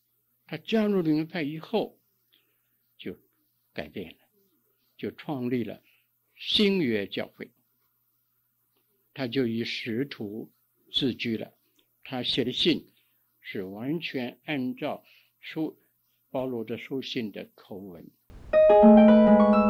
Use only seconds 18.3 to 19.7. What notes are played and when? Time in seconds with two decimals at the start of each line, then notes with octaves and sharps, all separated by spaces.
18.53 D#5
18.69 G#4
18.82 A3
18.97 G5
19.08 B4
19.27 G#3
19.40 C#6
19.53 E6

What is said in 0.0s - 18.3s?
他加入领恩派以后，就改变了，就创立了新约教会。他就以使徒自居了。他写的信是完全按照书保罗的书信的口吻